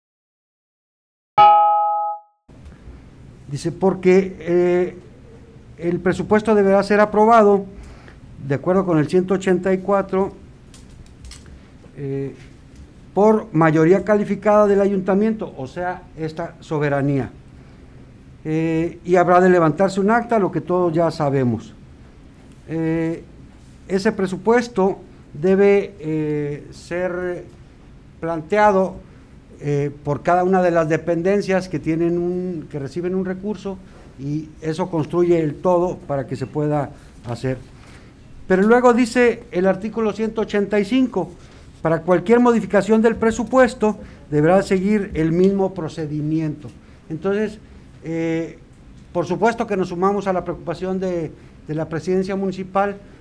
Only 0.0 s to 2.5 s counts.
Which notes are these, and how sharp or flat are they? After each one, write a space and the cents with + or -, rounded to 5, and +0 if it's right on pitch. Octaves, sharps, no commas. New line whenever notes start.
E5 +0 G#5 +0 D#6 +40